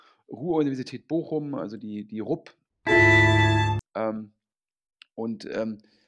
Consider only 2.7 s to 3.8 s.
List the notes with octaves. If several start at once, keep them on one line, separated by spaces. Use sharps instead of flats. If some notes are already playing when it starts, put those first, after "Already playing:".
D2 G#2 E4 F4 A4 E5 A5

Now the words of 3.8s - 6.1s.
Ähm, und ähm,